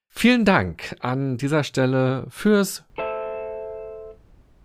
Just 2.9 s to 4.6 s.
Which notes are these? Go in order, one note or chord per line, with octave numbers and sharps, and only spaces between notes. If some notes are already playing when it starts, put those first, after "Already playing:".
A4 C5 E5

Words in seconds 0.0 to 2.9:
Vielen Dank an dieser Stelle fürs